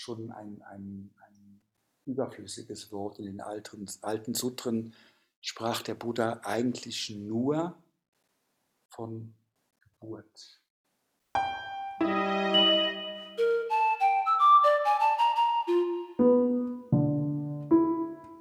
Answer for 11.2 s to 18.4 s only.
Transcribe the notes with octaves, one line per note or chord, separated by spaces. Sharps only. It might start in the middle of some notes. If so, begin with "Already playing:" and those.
G5
G3 E4 D#5
F#7
A#4
A5
G5
E6
D6
D5
G#5
A5
A#5
A#5
F4
B3
D3
E4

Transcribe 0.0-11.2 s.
schon ein, ein, ein überflüssiges Wort. In den alten, alten Sutren sprach der Buddha eigentlich nur von Geburt.